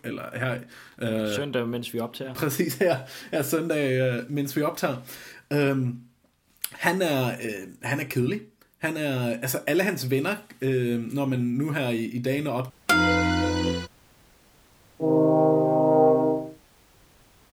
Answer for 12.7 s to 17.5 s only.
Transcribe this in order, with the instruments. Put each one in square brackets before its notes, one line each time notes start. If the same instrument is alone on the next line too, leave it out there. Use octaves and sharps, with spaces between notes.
[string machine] F2 B4 F#6 [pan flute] D#4 [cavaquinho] F5
[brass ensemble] C3 D#3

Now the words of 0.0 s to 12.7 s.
Eller her, øh, søndag, mens vi optager. Præcis, her, her søndag, øh, mens vi optager. Øh, han, er, øh, han er kedelig. Han er, altså alle hans venner, øh, når man nu her i, i dagene op